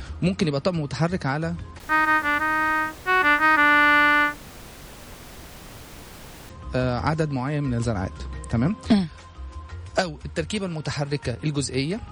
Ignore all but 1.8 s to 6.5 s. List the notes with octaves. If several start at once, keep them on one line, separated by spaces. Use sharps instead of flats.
D#4
D#4
D4
D#4
F#4
D4
D#4
D4